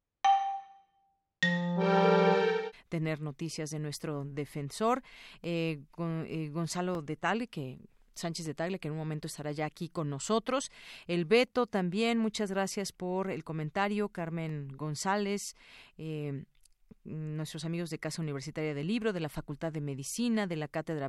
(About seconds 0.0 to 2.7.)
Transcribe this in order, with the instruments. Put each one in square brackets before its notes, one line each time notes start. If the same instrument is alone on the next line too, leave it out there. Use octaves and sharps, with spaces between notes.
[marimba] G5
[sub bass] F3 [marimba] A#6
[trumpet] G3 [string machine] A4 A#4 G5